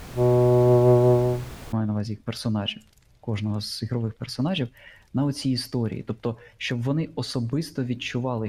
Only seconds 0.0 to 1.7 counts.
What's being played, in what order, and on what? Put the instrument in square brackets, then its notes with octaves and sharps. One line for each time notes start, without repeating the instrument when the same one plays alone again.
[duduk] B2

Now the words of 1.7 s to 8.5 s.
маю на увазі їх персонажів, кожного з ігрових персонажів, на оцій історії. Тобто, щоб вони особисто відчували,